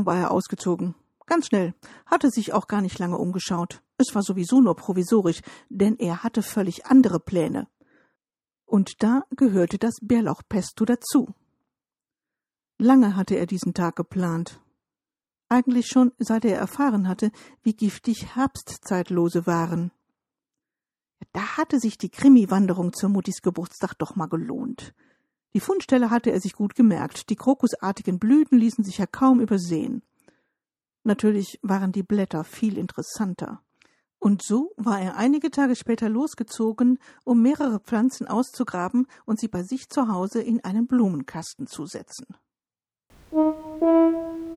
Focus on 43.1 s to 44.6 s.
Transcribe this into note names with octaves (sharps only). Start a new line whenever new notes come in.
D#4
E4